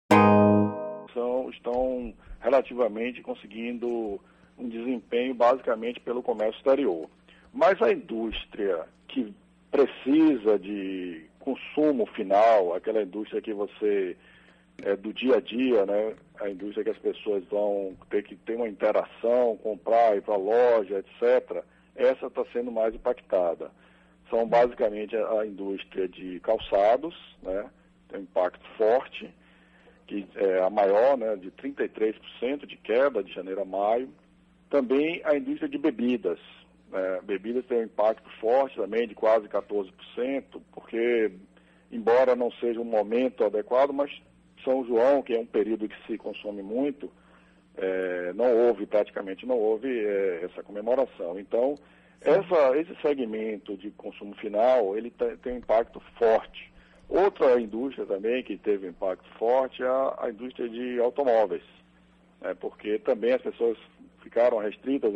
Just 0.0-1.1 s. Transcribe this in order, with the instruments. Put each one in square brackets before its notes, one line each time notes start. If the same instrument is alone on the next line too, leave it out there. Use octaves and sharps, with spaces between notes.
[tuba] G#2 [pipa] D#3 G#3 B3 D#4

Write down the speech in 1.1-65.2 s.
são, estão relativamente conseguindo um desempenho basicamente pelo comércio exterior. Mas a indústria que precisa de consumo final, aquela indústria que você é, do dia a dia, né? A indústria que as pessoas vão ter que ter uma interação, comprar, ir para a loja, etc. Essa está sendo mais impactada são basicamente a, indústria de calçados, né? Tem um impacto forte, que é a maior, né, de 33% de queda de janeiro a maio. Também a indústria de bebidas. Né? Bebidas tem um impacto forte também, de quase 14%, porque, embora não seja um momento adequado, mas São João, que é um período que se consome muito, é, não houve, praticamente não houve é, essa comemoração. Então, essa, esse segmento de consumo final, ele tem um impacto forte. Outra indústria também que teve um impacto forte é a, a indústria de automóveis, né, porque também as pessoas ficaram restritas